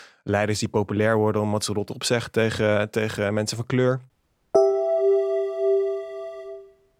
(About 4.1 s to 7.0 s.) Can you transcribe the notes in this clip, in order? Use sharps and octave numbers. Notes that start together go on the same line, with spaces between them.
G4 E5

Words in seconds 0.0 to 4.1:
leiders die populair worden omdat ze rot opzeggen tegen, tegen mensen van kleur.